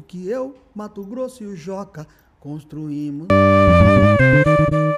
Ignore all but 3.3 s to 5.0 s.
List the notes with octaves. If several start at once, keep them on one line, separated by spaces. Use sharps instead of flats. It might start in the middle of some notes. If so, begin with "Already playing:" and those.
Already playing: G2 D5
F2
G#2
G2
B2
G#2
C3 C5
D3
D#3 D5
D#3
D3
D#3 D5